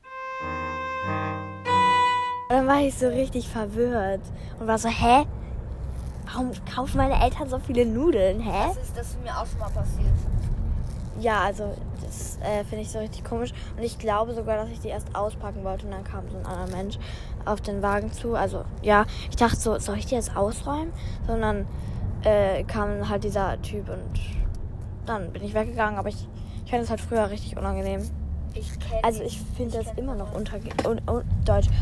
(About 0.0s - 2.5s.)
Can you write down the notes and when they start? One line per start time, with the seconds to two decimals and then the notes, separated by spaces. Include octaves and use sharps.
0.09 C5
0.40 E2 D#3
1.03 G2 D#3
1.65 F#2 D#3 B4